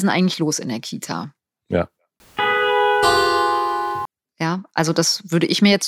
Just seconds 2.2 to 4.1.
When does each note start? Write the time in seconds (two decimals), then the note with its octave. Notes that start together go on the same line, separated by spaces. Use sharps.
2.39 G#4 B4
3.03 F4 G4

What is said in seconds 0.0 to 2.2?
denn eigentlich los in der Kita? Ja.